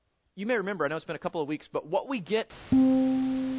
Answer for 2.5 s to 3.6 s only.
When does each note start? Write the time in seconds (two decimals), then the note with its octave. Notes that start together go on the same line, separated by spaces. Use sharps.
2.72 C4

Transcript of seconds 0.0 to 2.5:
you may remember, I know it's been a couple of weeks, but what we get